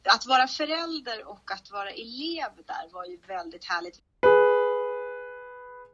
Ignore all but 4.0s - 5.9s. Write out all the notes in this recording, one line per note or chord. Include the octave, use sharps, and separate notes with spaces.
G#4 B4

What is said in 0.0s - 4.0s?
Att vara förälder och att vara elev där var ju väldigt härligt.